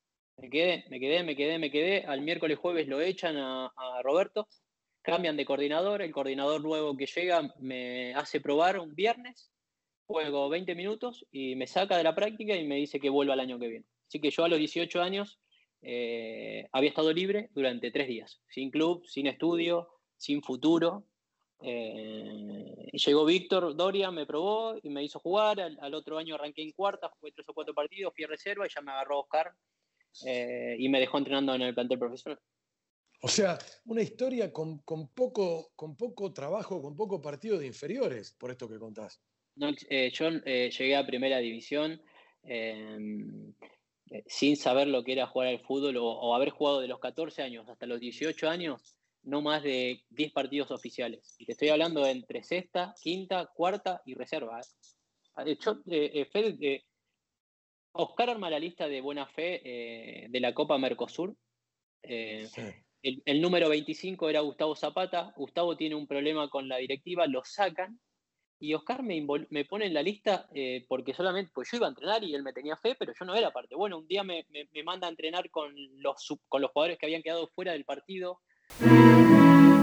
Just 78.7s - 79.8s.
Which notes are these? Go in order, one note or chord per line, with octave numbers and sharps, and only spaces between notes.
B2 A#3 E4
E3 G#3 C#4 E4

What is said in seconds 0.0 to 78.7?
Me quedé, me quedé, me quedé, me quedé. Al miércoles jueves lo echan a, Roberto, cambian de coordinador, el coordinador nuevo que llega me hace probar un viernes, juego 20 minutos y me saca de la práctica y me dice que vuelva el año que viene. Así que yo a los 18 años eh, había estado libre durante tres días, sin club, sin estudio, sin futuro. Eh, llegó Víctor Doria, me probó y me hizo jugar. Al, otro año arranqué en cuarta, jugué tres o cuatro partidos, fui a reserva y ya me agarró Oscar eh, y me dejó entrenando en el plantel profesional. O sea, una historia con, poco, con poco trabajo, con poco partido de inferiores, por esto que contás. yo llegué a primera división eh, sin saber lo que era jugar al fútbol o, haber jugado de los 14 años hasta los 18 años, no más de 10 partidos oficiales. Y te estoy hablando de entre sexta, quinta, cuarta y reserva. ¿eh? Eh, Oscar arma la lista de buena fe de la Copa Mercosur. el, número 25 era Gustavo Zapata. Gustavo tiene un problema con la directiva, lo sacan y Oscar me, me pone en la lista eh, porque solamente, pues yo iba a entrenar y él me tenía fe, pero yo no era parte. Bueno, un día me, manda a entrenar con los, con los jugadores que habían quedado fuera del partido